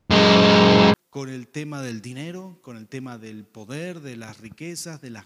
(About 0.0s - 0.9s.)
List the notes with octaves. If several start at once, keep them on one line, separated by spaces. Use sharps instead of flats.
F#2 G#3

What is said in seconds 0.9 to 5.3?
con el tema del dinero, con el tema del poder, de las riquezas, de las